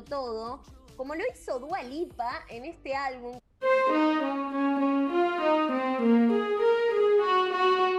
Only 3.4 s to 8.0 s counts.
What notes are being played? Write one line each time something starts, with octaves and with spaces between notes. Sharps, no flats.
C5
D#4
C#4
C#4
C#4
F4
D#4
C4
A#3
G#4
A#4
G#4
F#4
F#4